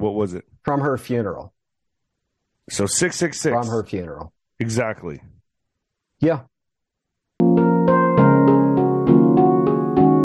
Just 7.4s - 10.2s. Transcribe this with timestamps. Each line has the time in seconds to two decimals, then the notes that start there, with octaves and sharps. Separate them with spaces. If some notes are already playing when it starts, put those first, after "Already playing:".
Already playing: F3 A#3 C#4
7.57 A#4
7.88 C5
8.17 C#3 G#3 C#4 A#4
8.48 G#4
8.77 F#4
9.07 D#3 F#3 A#3 C#4 F4
9.37 F#4
9.67 G#4
9.97 D#3 G#3 C#4 F#4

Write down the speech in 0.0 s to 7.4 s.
what was it? From her funeral. So six six six. From her funeral. Exactly. Yeah.